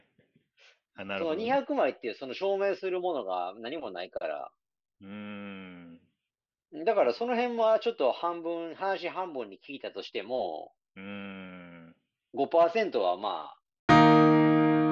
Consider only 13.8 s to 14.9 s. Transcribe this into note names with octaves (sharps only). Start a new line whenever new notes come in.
D#3 A#3 D#4